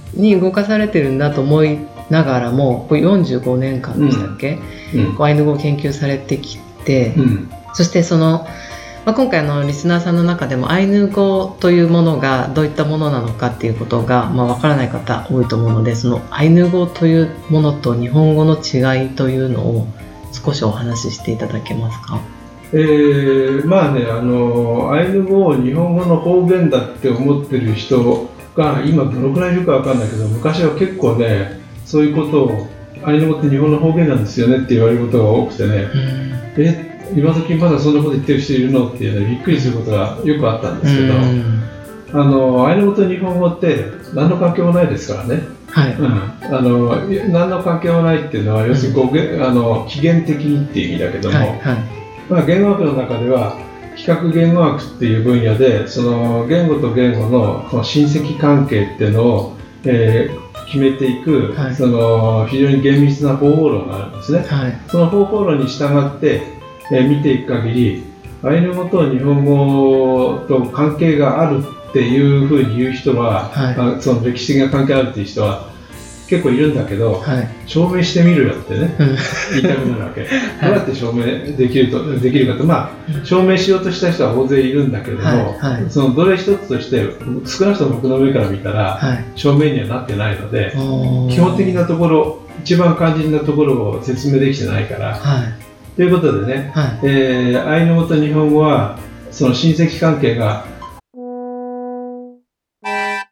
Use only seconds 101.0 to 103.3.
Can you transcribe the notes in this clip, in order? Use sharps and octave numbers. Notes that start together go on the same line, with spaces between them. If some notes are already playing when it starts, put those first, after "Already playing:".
B3
G#3 G5 A5 B5